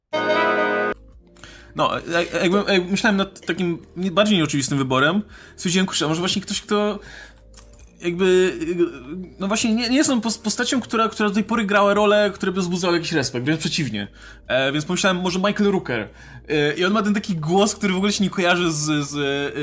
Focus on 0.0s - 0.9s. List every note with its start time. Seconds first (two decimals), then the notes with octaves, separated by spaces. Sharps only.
0.13 A#2 F3 G#3 B3 D#4
0.29 D#4
0.36 E4
0.58 D#4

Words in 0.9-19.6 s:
No, jakby, jak myślałem nad takim bardziej nieoczywistym wyborem, stwierdziłem, kurczę, może właśnie ktoś, kto jakby, no właśnie nie, nie jestem postacią, która, która do tej pory grała rolę, która by wzbudzała jakiś respekt, wręcz przeciwnie. E, więc pomyślałem, może Michael Rooker. E, I on ma ten taki głos, który w ogóle się nie kojarzy z, z